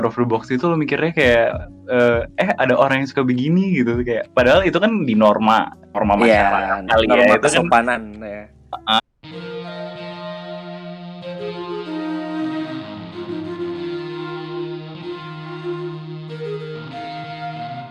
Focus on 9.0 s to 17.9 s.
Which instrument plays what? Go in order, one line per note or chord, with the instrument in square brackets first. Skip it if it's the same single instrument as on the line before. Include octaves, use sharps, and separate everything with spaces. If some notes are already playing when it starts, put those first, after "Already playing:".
[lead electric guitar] D#3
[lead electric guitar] F3 [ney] A#4
[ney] F5
D#5
[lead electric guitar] F3 [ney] D#5
[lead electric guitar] F3 [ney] C5
[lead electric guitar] F3 [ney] G#4
[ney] F4
G#4
D#4
[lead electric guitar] C3
D#3
C3
G#2
F2
[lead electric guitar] G#2 [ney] F4
[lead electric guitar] F2 [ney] D#4
[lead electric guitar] F2 [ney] F4
[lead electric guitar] F2 [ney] F4
[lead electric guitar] D#3 [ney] F4
[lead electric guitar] F3
[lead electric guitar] D#3 [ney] F4
[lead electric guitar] D#3 [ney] A#4
[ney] G#4
A#4
[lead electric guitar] A#2
C3
[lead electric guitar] D#3 [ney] F5
[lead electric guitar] D#3
A#2
C3